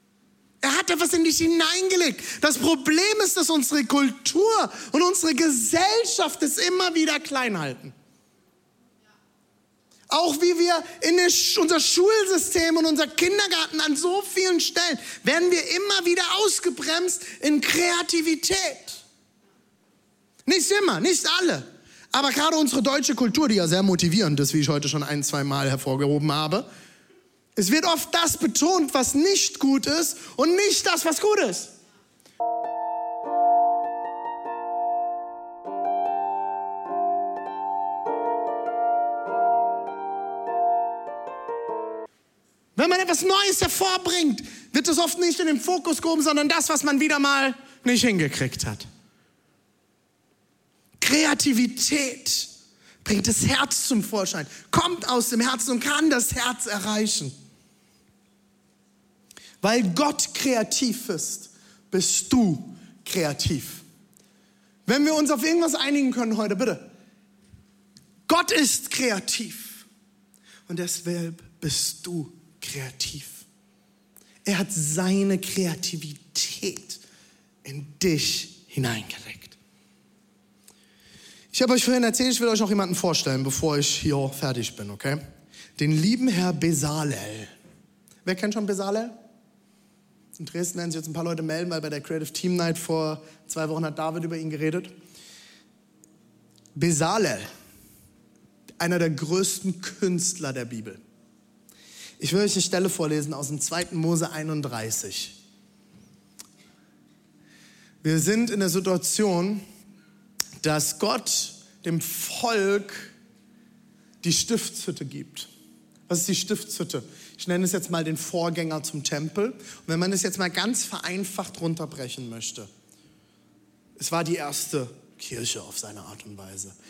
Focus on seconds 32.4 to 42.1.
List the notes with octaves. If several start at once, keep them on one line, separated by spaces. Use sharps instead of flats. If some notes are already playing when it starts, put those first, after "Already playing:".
Already playing: A#3 E4
A5
A#3 D4 F4
A5
A#5
A#5
A#3 F4 A5
G3 D4 F4 F5
G5
A5
G3 D4 F4
A5
G5
A3 D4 F4 A#4
A#4
D5
F5
G3 A#3 E4 F5
G5
A#3 F4 A5
D5
C5
A#4
A3 E4